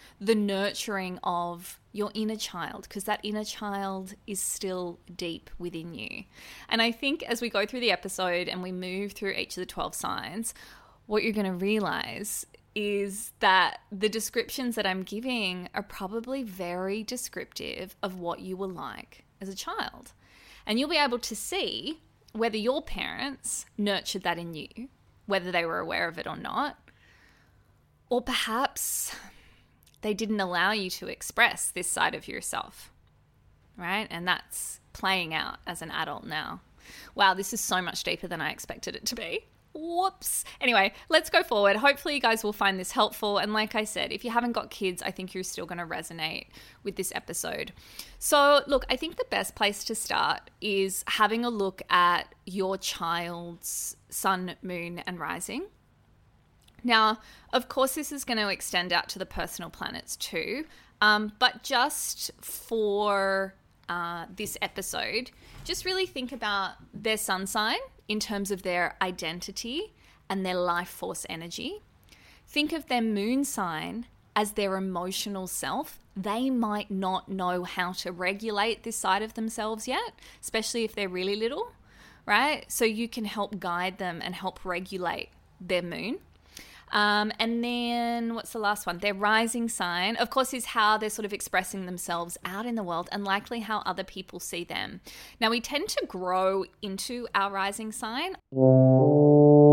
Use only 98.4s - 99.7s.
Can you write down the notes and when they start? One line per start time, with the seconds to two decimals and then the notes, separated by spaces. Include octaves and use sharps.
98.55 C3
99.01 D3